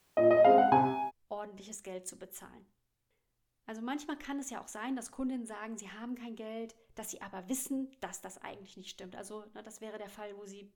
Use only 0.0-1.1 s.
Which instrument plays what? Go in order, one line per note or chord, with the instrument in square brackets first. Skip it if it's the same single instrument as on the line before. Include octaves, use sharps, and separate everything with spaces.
[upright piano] A#2 D#5
D#5
G#3 C4 F5
F#5
C3 G#5